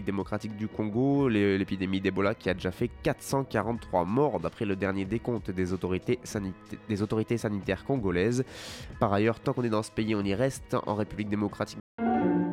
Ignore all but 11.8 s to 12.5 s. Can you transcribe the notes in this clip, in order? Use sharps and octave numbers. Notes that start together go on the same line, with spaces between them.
A#3
F#4
D4
F3